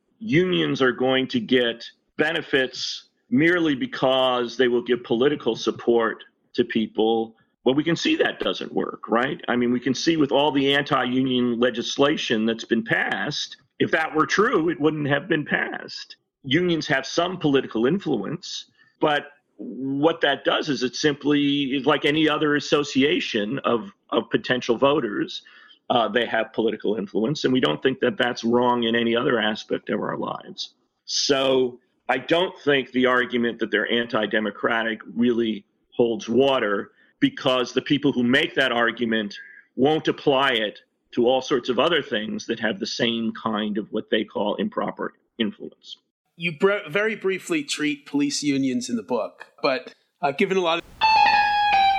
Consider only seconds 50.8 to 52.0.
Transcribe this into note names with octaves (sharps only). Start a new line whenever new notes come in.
A5
G#5
A5
G#5
G5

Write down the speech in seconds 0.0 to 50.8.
unions are going to get benefits merely because they will give political support to people. Well, we can see that doesn't work, right? I mean, we can see with all the anti union legislation that's been passed, if that were true, it wouldn't have been passed. Unions have some political influence, but what that does is it simply is like any other association of, of potential voters uh, they have political influence, and we don't think that that's wrong in any other aspect of our lives. So I don't think the argument that they're anti democratic really holds water because the people who make that argument won't apply it to all sorts of other things that have the same kind of what they call improper influence. You br- very briefly treat police unions in the book, but uh, given a lot